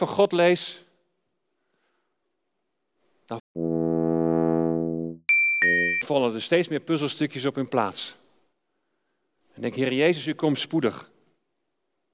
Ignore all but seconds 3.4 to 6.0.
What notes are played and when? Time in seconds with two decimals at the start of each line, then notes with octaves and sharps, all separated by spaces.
3.56 E2
5.29 D7
5.62 F2 A#6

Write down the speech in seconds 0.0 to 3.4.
van God lees, dan